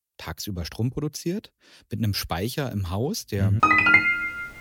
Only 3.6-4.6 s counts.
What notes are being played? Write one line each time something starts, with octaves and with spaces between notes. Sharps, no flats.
D#6
B6
D#7
F6
C7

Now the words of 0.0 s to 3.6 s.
tagsüber Strom produziert, mit einem Speicher im Haus, der mhm.